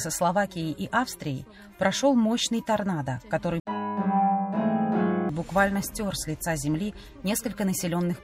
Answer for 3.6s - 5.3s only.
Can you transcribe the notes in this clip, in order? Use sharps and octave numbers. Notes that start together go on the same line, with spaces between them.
G#2 B5
G2 F#3 G3
G#2 E3 A3 A#3 C4 G#4
G#2 F#3 F4 F#4 G6